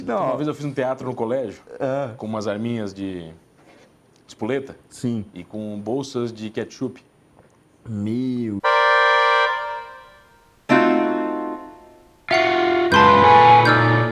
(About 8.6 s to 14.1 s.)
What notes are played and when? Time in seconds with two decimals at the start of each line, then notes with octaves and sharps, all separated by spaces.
8.64 A#4 C5 D5 G5 B5
10.69 A3 C4 D#4 F4 F#4
12.31 F4 F#4 E5 F#5 C7
12.92 F#2 G#3 F4 B4 A5 C6 G6
13.23 A#2 A4 C#5 G#5
13.65 D#4 D5 E6 F6 G6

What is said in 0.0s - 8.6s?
Uma não. vez eu fiz um teatro no colégio, É, com umas arminhas de espoleta sim. e com bolsas de ketchup. Meu